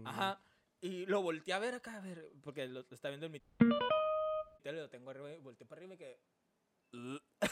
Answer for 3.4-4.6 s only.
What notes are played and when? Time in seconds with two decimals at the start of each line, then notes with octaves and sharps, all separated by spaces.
3.61 A#3
3.71 D5
3.81 B4
3.90 D#5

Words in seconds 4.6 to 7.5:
tele, lo tengo arriba, y volteé para arriba y que...